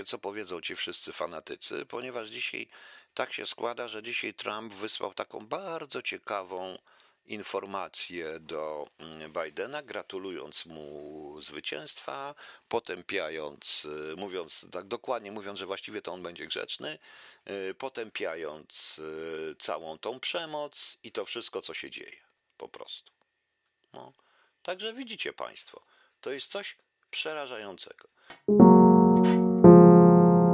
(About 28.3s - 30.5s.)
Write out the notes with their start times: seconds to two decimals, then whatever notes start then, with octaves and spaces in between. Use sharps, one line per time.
28.48 G#3
28.60 F#3 A#3
29.64 F3 G#3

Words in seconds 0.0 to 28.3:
co powiedzą ci wszyscy fanatycy, ponieważ dzisiaj tak się składa, że dzisiaj Trump wysłał taką bardzo ciekawą informację do mm, Bidena, gratulując mu zwycięstwa, potępiając, e, mówiąc tak dokładnie, mówiąc, że właściwie to on będzie grzeczny, potępiając całą tą przemoc i to wszystko, co się dzieje. Po prostu. No. Także widzicie Państwo, to jest coś przerażającego.